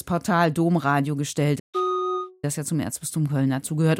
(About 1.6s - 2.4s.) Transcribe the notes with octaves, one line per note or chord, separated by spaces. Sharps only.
F#4 D#6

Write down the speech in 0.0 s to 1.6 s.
Portal Domradio gestellt,